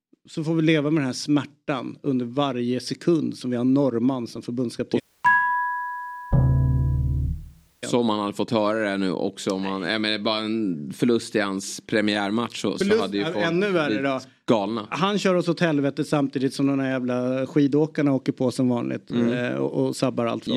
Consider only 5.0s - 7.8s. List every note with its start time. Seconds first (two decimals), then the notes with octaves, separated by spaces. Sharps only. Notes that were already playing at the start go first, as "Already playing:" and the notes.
5.25 B5 G#6
6.32 D1 C3 E3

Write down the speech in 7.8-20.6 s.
Och som man hade fått höra det nu också. Om man, jag menar, bara en förlust i hans premiärmatch så, så Förlust hade ju är folk ännu värre då. galna. Han kör oss åt helvete samtidigt som de här jävla skidåkarna åker på som vanligt eh, och, och sabbar allt för oss.